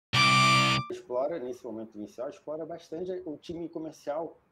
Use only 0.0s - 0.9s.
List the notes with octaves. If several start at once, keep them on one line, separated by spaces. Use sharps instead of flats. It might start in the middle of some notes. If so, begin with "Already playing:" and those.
C2 D6